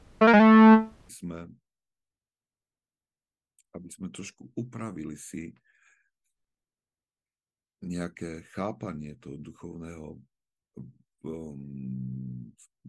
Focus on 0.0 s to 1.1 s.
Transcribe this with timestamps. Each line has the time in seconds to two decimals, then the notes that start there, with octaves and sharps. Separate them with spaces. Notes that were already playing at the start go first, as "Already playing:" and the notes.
0.21 A3
0.27 A#3
0.33 G#3
0.40 A3